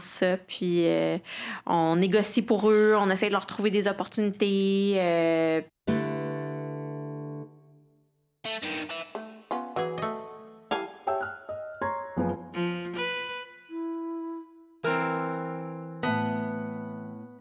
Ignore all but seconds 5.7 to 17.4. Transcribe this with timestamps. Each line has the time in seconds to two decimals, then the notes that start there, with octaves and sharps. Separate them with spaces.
5.87 D3 A3 E4 G4 B4
8.45 A3
8.62 G2 D#3
8.90 B4 E5
9.15 A3
9.51 B3 C#4 F4
9.76 E3 F#3 G#4
9.98 A3 D#5
10.71 E3 G3 A4 F5 G#5
11.07 G4 C#5 E5 G5 A5 E6
11.21 F6 F#6
11.49 D#5
11.82 C#5 A#5 C6 C#6 G#6
12.17 F#1 F3 B3 B4 G#5
12.54 F3
12.96 B4
13.70 E4
14.84 E3 C4 A#4
16.03 A2 B3 E5 A5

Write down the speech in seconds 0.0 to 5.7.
ça, puis on négocie pour eux, on essaie de leur trouver des opportunités,